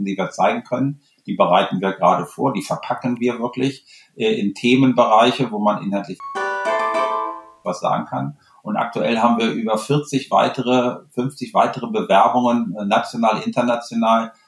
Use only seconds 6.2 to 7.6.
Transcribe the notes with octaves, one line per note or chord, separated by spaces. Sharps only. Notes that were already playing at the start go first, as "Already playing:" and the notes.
Already playing: C#6
G4 B4 D5
E4 A4 C5 D6
D6
E4 A4 C5 D6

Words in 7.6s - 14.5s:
was sagen kann. Und aktuell haben wir über 40 weitere, 50 weitere Bewerbungen, äh, national, international,